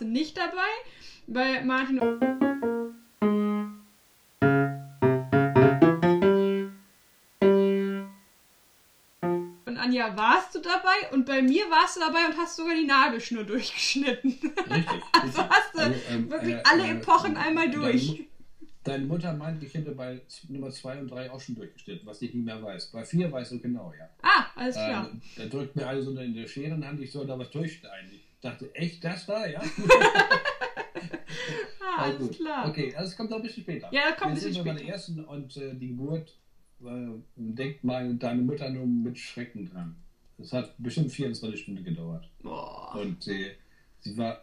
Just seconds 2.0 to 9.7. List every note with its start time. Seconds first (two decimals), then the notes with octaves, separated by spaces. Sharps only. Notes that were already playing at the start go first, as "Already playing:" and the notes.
2.01 A#3
2.22 C4
2.41 C#4
2.62 A#3
3.22 G#3
4.42 C#3
5.02 C3
5.32 C#3
5.56 C3
5.62 C#3
5.82 E3
6.02 F3
6.22 G3
7.42 G3
9.23 F3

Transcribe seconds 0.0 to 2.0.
du nicht dabei. Bei Martin